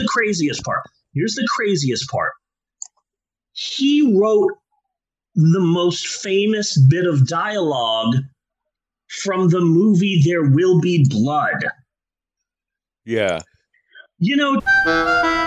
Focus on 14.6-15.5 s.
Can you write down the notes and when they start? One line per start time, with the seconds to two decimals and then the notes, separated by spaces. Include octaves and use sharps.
14.67 G5
14.86 E3
15.06 F5
15.23 E4